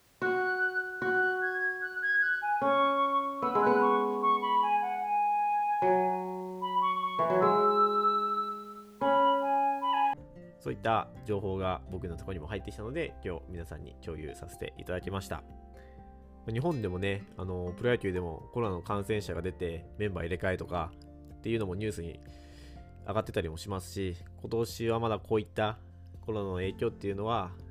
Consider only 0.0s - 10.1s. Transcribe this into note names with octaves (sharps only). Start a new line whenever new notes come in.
F#4 F#6
F#4 F#6
G#6
F#6
G#6
F#6
G#5
C#4 C#6
B3 E6
G#3 E6
B3 F#6
C#6
C#6
B5
G#5
F#5
G#5
F#3
B5
C#6
C#6
E3
F#3
G#3 E6
C#4 B5
G#5
B5
G#5